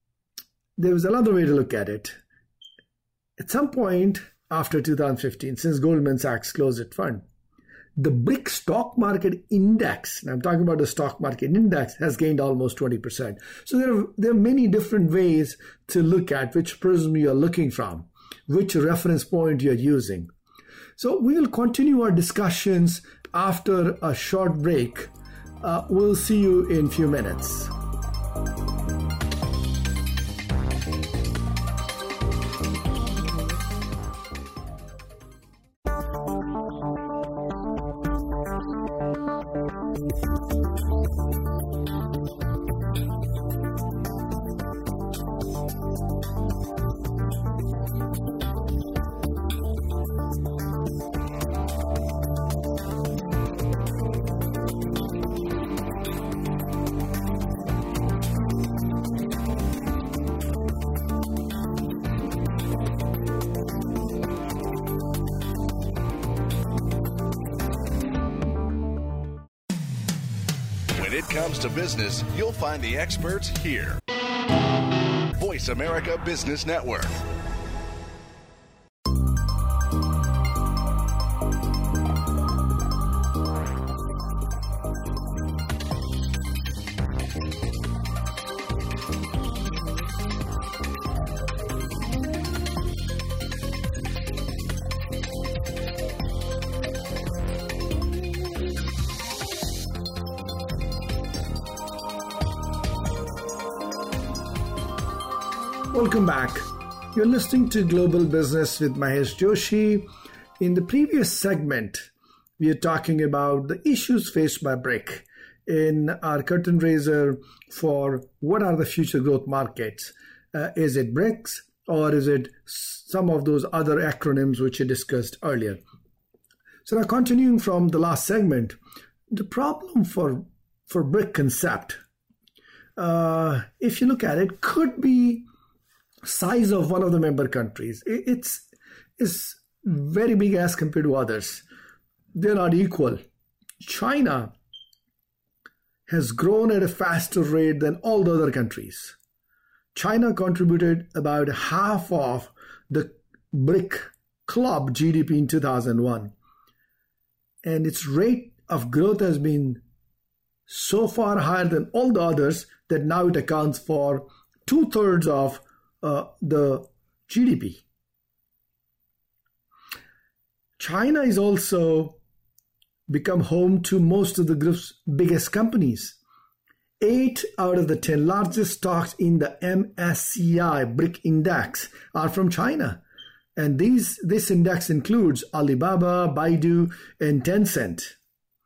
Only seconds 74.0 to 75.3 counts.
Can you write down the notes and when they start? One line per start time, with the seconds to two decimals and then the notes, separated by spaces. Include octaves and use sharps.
74.09 A#3 B3 B4
74.49 G#2 C3 E3 E4 G#4
74.92 D#3 F#4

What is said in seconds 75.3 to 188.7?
Voice America Business Network. Welcome back. You're listening to Global Business with Mahesh Joshi. In the previous segment, we are talking about the issues faced by BRIC in our curtain raiser for what are the future growth markets. Uh, is it BRICS or is it some of those other acronyms which I discussed earlier? So now continuing from the last segment, the problem for for BRIC concept, uh, if you look at it, could be size of one of the member countries. It's is very big as compared to others. They're not equal. China has grown at a faster rate than all the other countries. China contributed about half of the BRIC club GDP in 2001. And its rate of growth has been so far higher than all the others that now it accounts for two thirds of uh, the GDP. China is also become home to most of the group's biggest companies. Eight out of the 10 largest stocks in the MSCI BRIC index are from China. And these, this index includes Alibaba, Baidu, and Tencent.